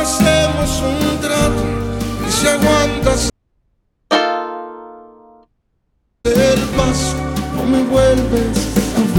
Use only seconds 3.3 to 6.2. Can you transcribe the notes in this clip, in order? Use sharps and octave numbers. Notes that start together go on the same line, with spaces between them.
A#3 D#4 F4 F#4 A4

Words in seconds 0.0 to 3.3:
hacemos un trato y si aguantas